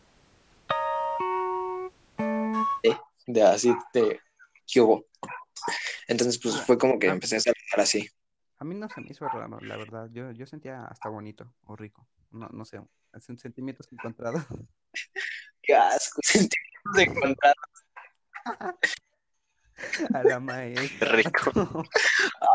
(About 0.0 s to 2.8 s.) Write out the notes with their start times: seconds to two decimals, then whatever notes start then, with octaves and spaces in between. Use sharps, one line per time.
0.70 C#5 D#5 A#5 D#6
1.20 F#4
2.19 A3 D5
2.54 C#6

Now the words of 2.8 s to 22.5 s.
de así de ¿qué hubo? Entonces, pues fue como que empecé a saludar así. A mí no se me hizo raro, la verdad. Yo, yo sentía hasta bonito o rico. No, no sé, es un sentimiento encontrado. Qué asco, sentimientos de encontrar. A la maestra. Rico.